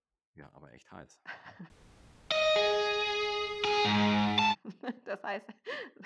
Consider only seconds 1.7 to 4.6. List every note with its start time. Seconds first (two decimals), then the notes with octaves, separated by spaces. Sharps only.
2.32 D#5
2.56 G#4
3.65 G#4
3.85 G#2
4.39 A5